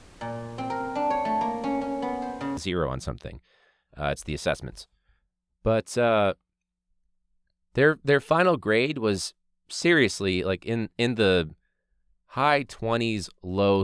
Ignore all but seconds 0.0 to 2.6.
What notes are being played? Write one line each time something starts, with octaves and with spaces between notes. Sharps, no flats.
A#2
C4
A#4
D4
C#5
A3
A#3
C#4
C#4
B3
C5
C#3